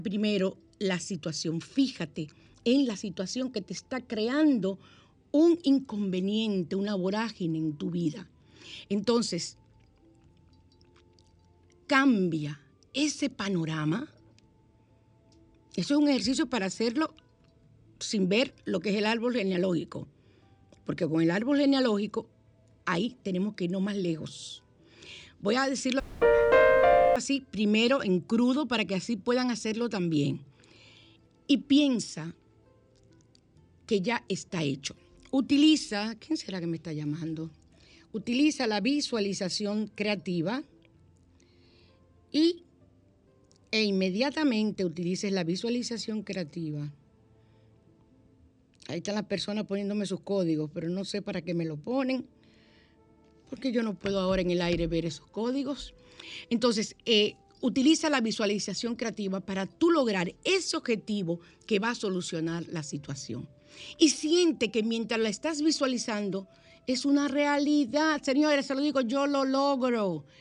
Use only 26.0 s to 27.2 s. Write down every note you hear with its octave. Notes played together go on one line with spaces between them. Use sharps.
A#4 D5
C5 D#5
D5 F5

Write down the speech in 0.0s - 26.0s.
primero la situación, fíjate en la situación que te está creando un inconveniente, una vorágine en tu vida. Entonces, cambia ese panorama. Eso es un ejercicio para hacerlo sin ver lo que es el árbol genealógico. Porque con el árbol genealógico ahí tenemos que irnos más lejos. Voy a decirlo